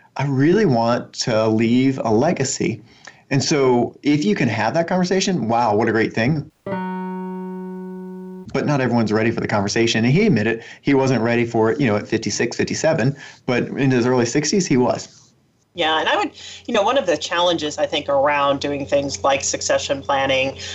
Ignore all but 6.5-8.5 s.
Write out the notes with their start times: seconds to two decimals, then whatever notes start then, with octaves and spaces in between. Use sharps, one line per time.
6.66 G3
6.71 F#3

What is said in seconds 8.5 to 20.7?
But not everyone's ready for the conversation. And he admitted he wasn't ready for it, you know, at 56, 57, but in his early 60s, he was. Yeah, and I would, you know, one of the challenges I think around doing things like succession planning,